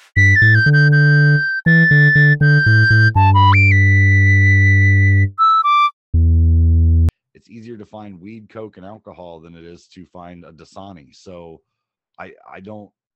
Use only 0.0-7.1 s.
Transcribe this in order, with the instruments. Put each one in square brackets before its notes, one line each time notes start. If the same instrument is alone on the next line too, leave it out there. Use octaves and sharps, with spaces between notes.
[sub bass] G2 [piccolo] B6
[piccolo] A6
[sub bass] A2
[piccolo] G6
[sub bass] D3
[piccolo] G6
G6
[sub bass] E3 [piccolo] A6
[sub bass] D3
D3
[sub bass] D3 [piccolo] G6
[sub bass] A2
A2
[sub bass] G2 [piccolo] A5
[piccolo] B5
D7
B6
E6
D6
[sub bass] E2